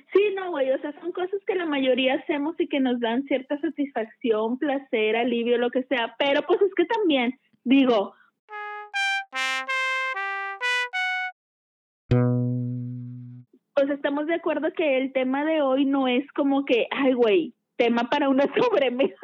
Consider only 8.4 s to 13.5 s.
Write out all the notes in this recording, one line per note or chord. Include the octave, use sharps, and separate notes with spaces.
G#4
G5
C4
C5
G4
B4
F#5
B2